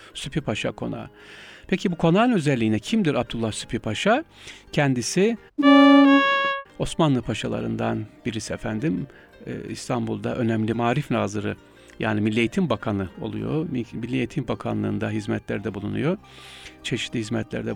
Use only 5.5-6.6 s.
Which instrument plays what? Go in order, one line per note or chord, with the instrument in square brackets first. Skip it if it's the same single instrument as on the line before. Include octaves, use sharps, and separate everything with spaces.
[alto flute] D4
[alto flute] C#4 [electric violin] D5
[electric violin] C#5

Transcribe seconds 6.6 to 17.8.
Osmanlı paşalarından birisi efendim. e, İstanbul'da önemli marif nazırı yani Milli Eğitim Bakanı oluyor. Milli Eğitim Bakanlığı'nda hizmetlerde bulunuyor. Çeşitli hizmetlerde